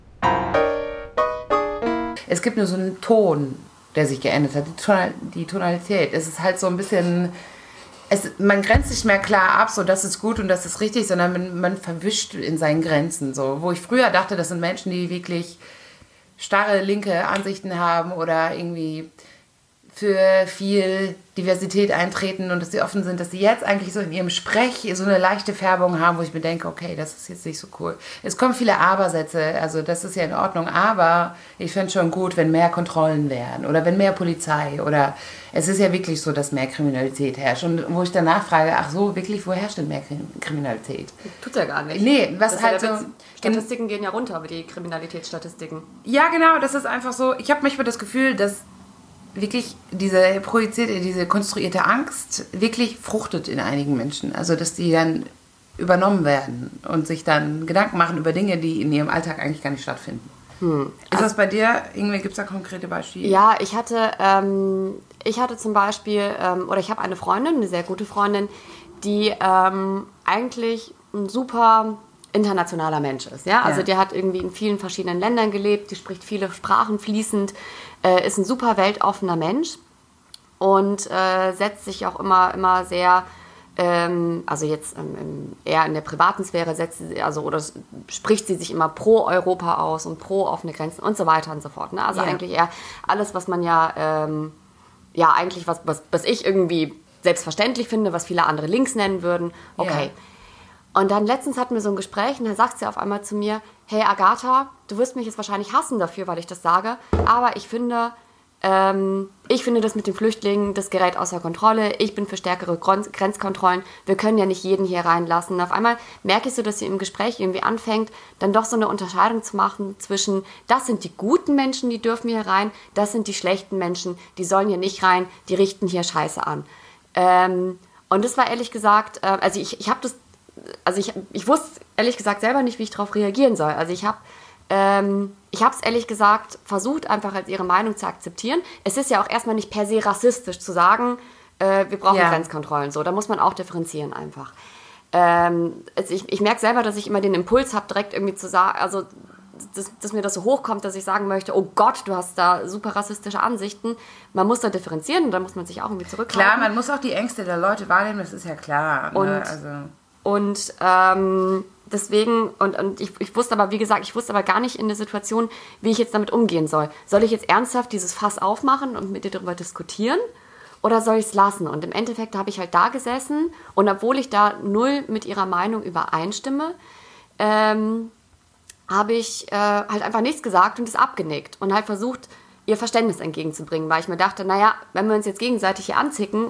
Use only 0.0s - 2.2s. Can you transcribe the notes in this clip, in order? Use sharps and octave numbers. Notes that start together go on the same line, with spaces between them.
C2 F#2 F4 C5 A#5 B5
D4 A#4 C#5 D#5 G5
B4 D#5 C#6
D4 G#4 C#6 D#6
A#3 E4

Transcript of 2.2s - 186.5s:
Es gibt nur so einen Ton, der sich geändert hat, die, Tonal, die Tonalität. Es ist halt so ein bisschen es, man grenzt nicht mehr klar ab, so das ist gut und das ist richtig, sondern man, man verwischt in seinen Grenzen. So, wo ich früher dachte, das sind Menschen, die wirklich starre linke Ansichten haben oder irgendwie für viel Diversität eintreten und dass sie offen sind, dass sie jetzt eigentlich so in ihrem Sprech so eine leichte Färbung haben, wo ich mir denke, okay, das ist jetzt nicht so cool. Es kommen viele Aber-Sätze, also das ist ja in Ordnung, aber ich finde schon gut, wenn mehr Kontrollen wären oder wenn mehr Polizei oder es ist ja wirklich so, dass mehr Kriminalität herrscht und wo ich danach frage, ach so, wirklich, wo herrscht denn mehr Kriminalität? Tut ja gar nicht. Nee, was Das halt so... Statistiken gehen ja runter, aber die Kriminalitätsstatistiken. Ja, genau, das ist einfach so. Ich habe manchmal das Gefühl, dass wirklich diese projizierte, diese konstruierte Angst wirklich fruchtet in einigen Menschen. Also, dass die dann übernommen werden und sich dann Gedanken machen über Dinge, die in ihrem Alltag eigentlich gar nicht stattfinden. Ist das bei dir, irgendwie gibt es da konkrete Beispiele? Ja, ich hatte, ähm, ich hatte zum Beispiel, ähm, oder ich habe eine Freundin, eine sehr gute Freundin, die ähm, eigentlich ein super internationaler Mensch ist. Ja? Also Ja. die hat irgendwie in vielen verschiedenen Ländern gelebt, die spricht viele Sprachen fließend, äh, ist ein super weltoffener Mensch und äh, setzt sich auch immer, immer sehr, ähm, also jetzt ähm, eher in der privaten Sphäre setzt sie, also oder spricht sie sich immer pro Europa aus und pro offene Grenzen und so weiter und so fort. Ne? Also Ja. eigentlich eher alles, was man ja, ähm, ja eigentlich was, was, was ich irgendwie selbstverständlich finde, was viele andere links nennen würden. Okay. Und dann letztens hatten wir so ein Gespräch und da sagt sie auf einmal zu mir, hey Agatha, du wirst mich jetzt wahrscheinlich hassen dafür, weil ich das sage, aber ich finde, ähm, ich finde das mit den Flüchtlingen, das gerät außer Kontrolle. Ich bin für stärkere Grenz Grenzkontrollen. Wir können ja nicht jeden hier reinlassen. Und auf einmal merke ich so, dass sie im Gespräch irgendwie anfängt, dann doch so eine Unterscheidung zu machen zwischen, das sind die guten Menschen, die dürfen hier rein, das sind die schlechten Menschen, die sollen hier nicht rein, die richten hier Scheiße an. Ähm, und das war ehrlich gesagt, äh, also ich, ich habe das, also ich, ich wusste ehrlich gesagt selber nicht, wie ich darauf reagieren soll. Also ich habe ähm, ich habe es ehrlich gesagt versucht, einfach als ihre Meinung zu akzeptieren. Es ist ja auch erstmal nicht per se rassistisch zu sagen, äh, wir brauchen Ja. Grenzkontrollen. So, da muss man auch differenzieren einfach. Ähm, also ich ich merke selber, dass ich immer den Impuls habe, direkt irgendwie zu sagen, also dass, dass mir das so hochkommt, dass ich sagen möchte, oh Gott, du hast da super rassistische Ansichten. Man muss da differenzieren und da muss man sich auch irgendwie zurückhalten. Klar, man muss auch die Ängste der Leute wahrnehmen, das ist ja klar. Und- ne? also, Und ähm, deswegen, und, und ich, ich wusste aber, wie gesagt, ich wusste aber gar nicht in der Situation, wie ich jetzt damit umgehen soll. Soll ich jetzt ernsthaft dieses Fass aufmachen und mit dir darüber diskutieren? Oder soll ich es lassen? Und im Endeffekt habe ich halt da gesessen und obwohl ich da null mit ihrer Meinung übereinstimme, ähm, habe ich äh, halt einfach nichts gesagt und es abgenickt und halt versucht, ihr Verständnis entgegenzubringen, weil ich mir dachte, naja, wenn wir uns jetzt gegenseitig hier anzicken